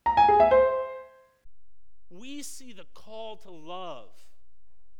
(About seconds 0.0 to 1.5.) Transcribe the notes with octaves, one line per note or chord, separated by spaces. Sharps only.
A#5
G#5
G#4
E5
C5